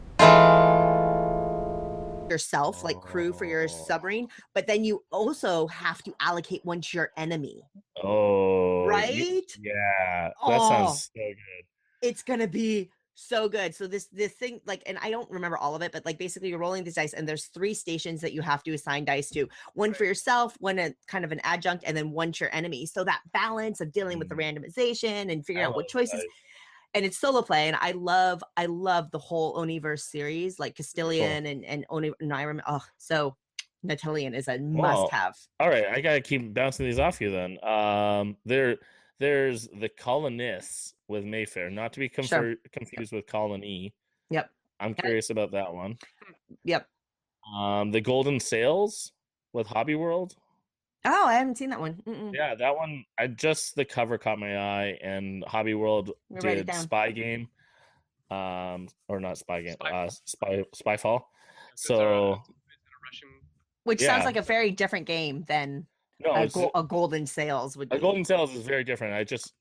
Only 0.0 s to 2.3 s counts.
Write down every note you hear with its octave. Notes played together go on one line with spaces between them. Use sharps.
E3 G#3 A3 F4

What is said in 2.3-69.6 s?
yourself like crew for your Oh. submarine but then you also have to allocate one to your enemy Oh, right Yeah, that Oh. sounds so good. it's going to be so good so this this thing like and i don't remember all of it but like basically you're rolling these dice and there's three stations that you have to assign dice to one for yourself one a kind of an adjunct and then one to your enemy so that balance of dealing with the randomization and figuring I out what choices dice. and it's solo play and i love i love the whole oniverse series like Castellion and and oni Onirim. oh so Nautilion is a must have All right, I gotta keep bouncing these off you then. Um, there, there's the colonists with Mayfair, not to be confer- Sure. confused with colony. Yep. I'm curious about that one. yep Um, the Golden Sails with Hobby World. oh i haven't seen that one Mm-mm. Yeah, that one. I just the cover caught my eye, and Hobby World We'll did. Spy Game, um, or not Spy Game, Spyfall. uh, Spy Spyfall. Is a- So a Russian which Yeah. sounds like a very different game than no, a, go- a golden sales would be a Golden Sails is very different. I just